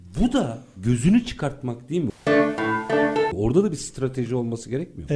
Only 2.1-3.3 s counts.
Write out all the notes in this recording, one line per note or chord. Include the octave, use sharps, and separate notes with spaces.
A3 D4
A2
A3 D4
A4